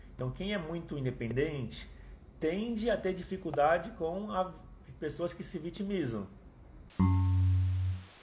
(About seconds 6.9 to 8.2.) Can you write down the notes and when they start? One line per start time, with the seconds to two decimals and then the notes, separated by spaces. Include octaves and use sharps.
7.00 F#2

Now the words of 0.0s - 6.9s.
então quem é muito independente tende a ter dificuldade com pessoas que se vitimizam.